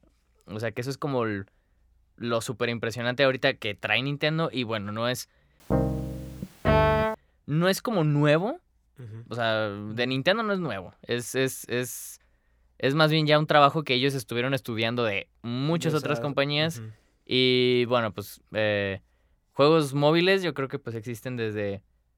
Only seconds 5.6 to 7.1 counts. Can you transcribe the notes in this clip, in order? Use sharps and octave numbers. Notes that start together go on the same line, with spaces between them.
C2 D#3 C4
G1 D2 A3 A5